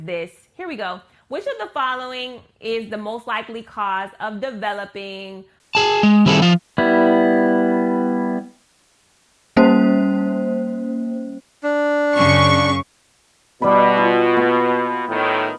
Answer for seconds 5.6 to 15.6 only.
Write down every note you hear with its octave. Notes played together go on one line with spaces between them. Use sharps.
G#4 A5
G#3
D#3 G3 C4 E4 G#4 A4
F3 F4
G3 B3 E4
G3 A#3 C#4 C5
D4
F#2 C#3 C#6
B2 G3 B5
F4
B3
A2 D#3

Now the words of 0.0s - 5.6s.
this. Here we go. Which of the following is the most likely cause of developing